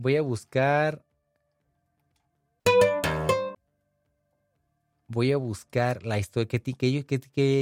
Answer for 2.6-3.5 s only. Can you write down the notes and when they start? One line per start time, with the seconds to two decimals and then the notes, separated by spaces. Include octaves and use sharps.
2.66 B4
2.81 D4
3.04 D#2
3.29 C5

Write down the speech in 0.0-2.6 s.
voy a buscar.